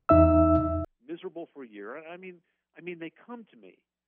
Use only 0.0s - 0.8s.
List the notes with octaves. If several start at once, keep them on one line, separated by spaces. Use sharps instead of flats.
E2 D#4 E5 E6